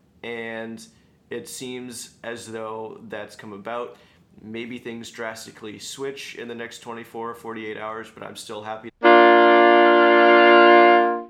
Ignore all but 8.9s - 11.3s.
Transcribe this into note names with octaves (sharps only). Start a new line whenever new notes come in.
A#3 D4 F4